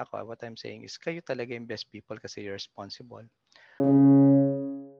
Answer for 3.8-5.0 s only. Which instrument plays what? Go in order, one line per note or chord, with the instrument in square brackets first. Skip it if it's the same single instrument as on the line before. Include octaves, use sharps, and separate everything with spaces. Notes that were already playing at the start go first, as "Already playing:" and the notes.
Already playing: [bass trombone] C#3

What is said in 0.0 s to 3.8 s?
ako, what I'm saying is, kayo talaga yung best people kasi you're responsible.